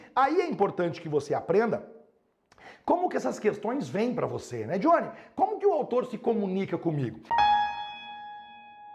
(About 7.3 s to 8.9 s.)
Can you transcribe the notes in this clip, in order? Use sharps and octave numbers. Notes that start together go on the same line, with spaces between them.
A#5
G#5